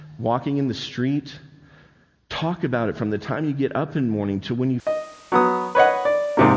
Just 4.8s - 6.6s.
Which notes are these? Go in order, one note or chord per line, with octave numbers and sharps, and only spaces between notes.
D#5
F#3 B3 D#6
B4 C#5 D#5 F#5
D5
G#2 C3 A#3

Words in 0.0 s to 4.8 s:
walking in the street. Talk about it from the time you get up in the morning to when you